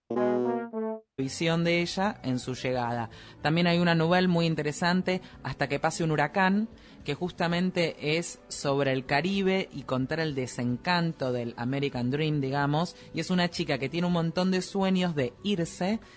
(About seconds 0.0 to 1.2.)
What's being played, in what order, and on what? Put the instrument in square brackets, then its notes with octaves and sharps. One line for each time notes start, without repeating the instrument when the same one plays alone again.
[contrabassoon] A#2
[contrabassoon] B2 [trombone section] G#3
[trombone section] A#3
A3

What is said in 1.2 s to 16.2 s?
visión de ella en su llegada. También hay una novela muy interesante, Hasta que pase un huracán, que justamente es sobre el Caribe y contar el desencanto del American Dream, digamos, y es una chica que tiene un montón de sueños de irse